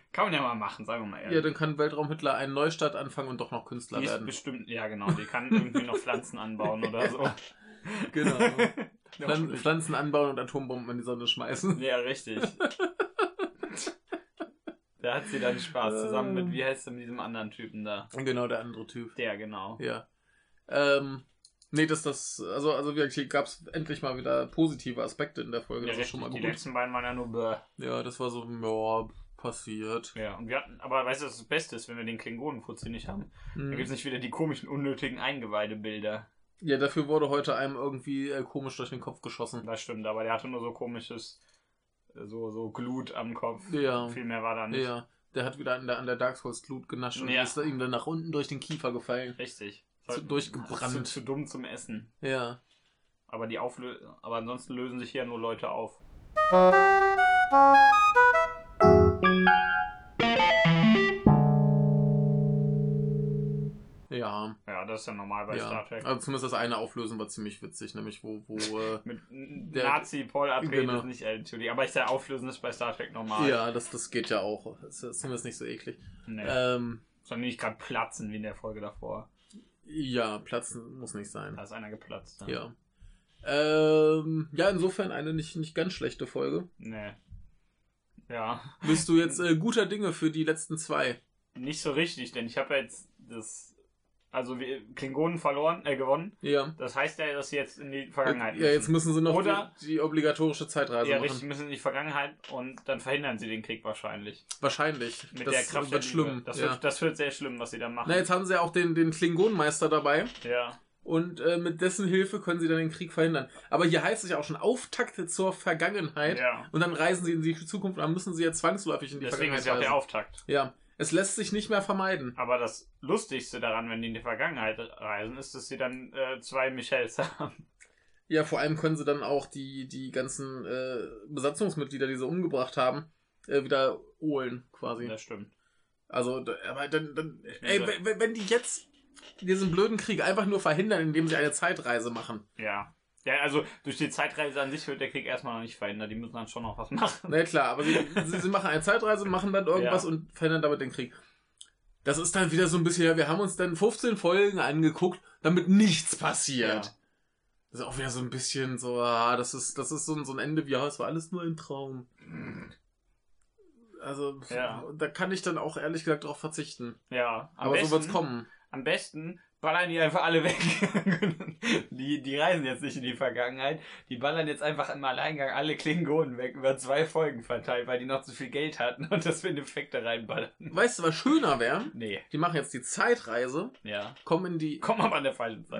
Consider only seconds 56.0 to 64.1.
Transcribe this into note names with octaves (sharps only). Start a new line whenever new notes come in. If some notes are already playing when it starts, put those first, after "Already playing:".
D#5
F#3
G4
G4
F#5
C#4
G#5
D#6
B4
E5
E2 G2 F#4 G#4 E5
F#3 D6 G#6
F#5 G#5 F6 G6
A#4 F5
C5 A5
E5
E3
A3
G4
D3 G#3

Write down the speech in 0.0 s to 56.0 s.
Kann man ja mal machen, sagen wir mal ehrlich. Ja, dann kann Weltraum-Hitler einen Neustart anfangen und doch noch Künstler die werden. bestimmt, ja genau, die kann irgendwie noch Pflanzen anbauen oder so. Genau. Pflanzen anbauen und Atombomben in die Sonne schmeißen. Ja, richtig. da hat sie dann Spaß zusammen mit, wie heißt mit diesem anderen Typen da? Genau, der andere Typ. Der, genau. Ja. Ähm, nee, dass das, also, also wirklich, hier gab's endlich mal wieder positive Aspekte in der Folge. Ja, das ist schon mal die gut. letzten beiden waren ja nur bäh. Ja, das war so, ja, passiert. Ja, und wir hatten, aber weißt du, was das Beste ist, wenn wir den Klingonenfuzzi nicht haben? Da Hm. gibt's nicht wieder die komischen, unnötigen Eingeweidebilder. Ja, dafür wurde heute einem irgendwie äh, komisch durch den Kopf geschossen. Das stimmt, aber der hatte nur so komisches, äh, so, so Glut am Kopf. Ja. Viel mehr war da nicht. Ja, der hat wieder an der, an der Dark Souls Glut genascht und Ja. ist ihm dann nach unten durch den Kiefer gefallen. Richtig. Zu- durchgebrannt. Zu, zu dumm zum Essen. Ja, Aber die Auflö aber ansonsten lösen sich hier nur Leute auf.